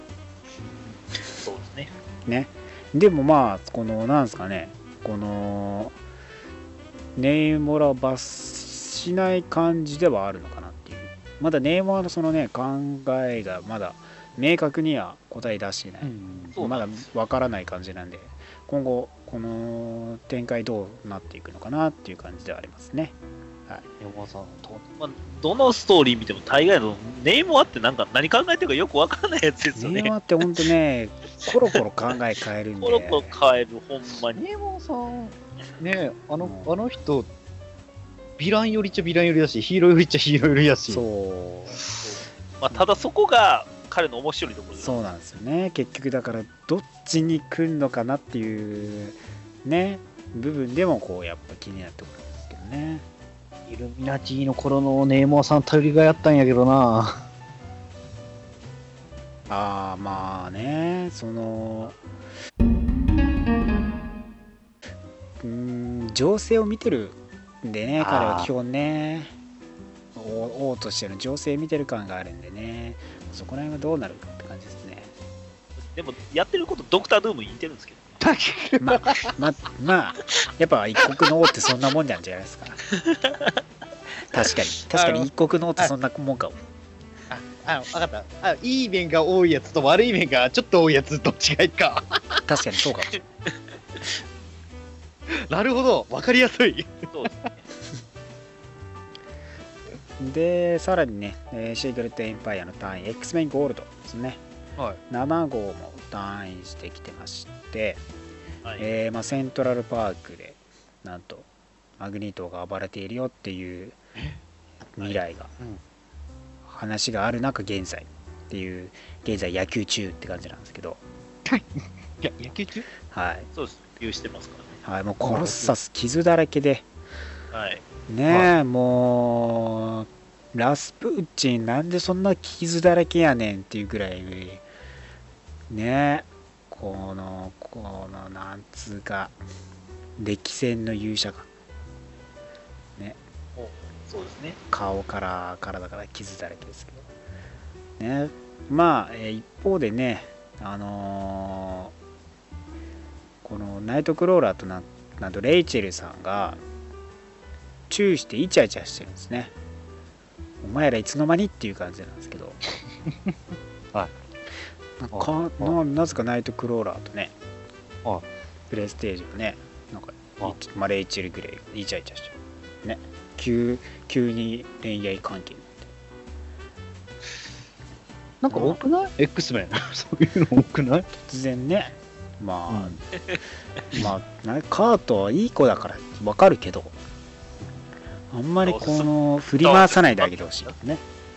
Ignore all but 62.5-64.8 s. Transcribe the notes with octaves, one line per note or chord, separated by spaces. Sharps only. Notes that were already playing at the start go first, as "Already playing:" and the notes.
A#3
C4
D#4
C#4
C4
A#3
A#3
G#3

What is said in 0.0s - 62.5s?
そうですね。ね。でもまあこのなんですかねこのネイモラ罰しない感じではあるのかなっていう。まだネイモラのそのね考えがまだ明確には答え出してない、うん。まだなんです。わからない感じなんで今後この展開どうなっていくのかなっていう感じではありますね山さんとまあ、どのストーリー見ても大概のネームはってなんか何考えてるかよくわからないやつですよネイモラね。ってほんとねコロコロ考え変えるんで。コロコロ変える、ほんまに。ネーモンさんねあのあの人ヴィラン寄りっちゃヴィラン寄りだしヒーロー寄りっちゃヒーロー寄りだし。そう。まあ、ただそこが彼の面白いところ。そうなんですよね。結局だからどっちに来るのかなっていうね部分でもこうやっぱ気になってくるんですけどねイルミナティの頃のネーモンさん頼りがいあったんやけどな。ああまあねその